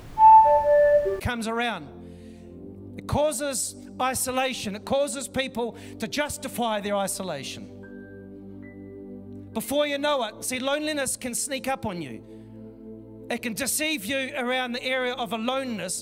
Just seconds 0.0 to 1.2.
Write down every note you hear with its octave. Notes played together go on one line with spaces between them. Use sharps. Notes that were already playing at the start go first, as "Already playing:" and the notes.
A5
D5
D5
G4